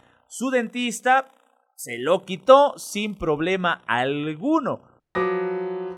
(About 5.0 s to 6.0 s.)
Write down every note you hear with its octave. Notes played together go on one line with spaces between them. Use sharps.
F3 F#3 B4 D6 D#6 A#6